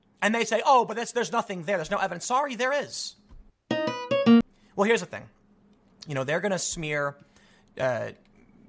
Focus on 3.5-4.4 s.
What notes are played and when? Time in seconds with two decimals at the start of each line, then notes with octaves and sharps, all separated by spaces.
3.71 D#4
3.87 B4
4.11 C#5
4.26 A#3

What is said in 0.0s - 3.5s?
And they say, oh, but there's nothing there. There's no evidence. Sorry, there is.